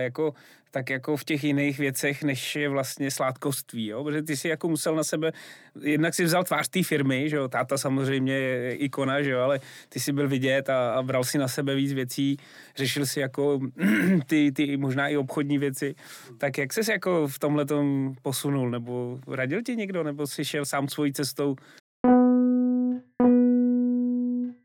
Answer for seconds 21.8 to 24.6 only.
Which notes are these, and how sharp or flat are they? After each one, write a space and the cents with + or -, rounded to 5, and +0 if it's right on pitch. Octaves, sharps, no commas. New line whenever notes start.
B3 +15
B3 -10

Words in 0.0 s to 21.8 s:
jako, tak jako v těch jiných věcech, než je vlastně sládkoství, jo? protože ty si jako musel na sebe, jednak si vzal tvář té firmy, že jo, táta samozřejmě je ikona, že jo, ale ty si byl vidět a, a bral si na sebe víc věcí, řešil si jako ty, ty možná i obchodní věci, tak jak ses jako v tomhle posunul, nebo radil ti někdo, nebo jsi šel sám svojí cestou,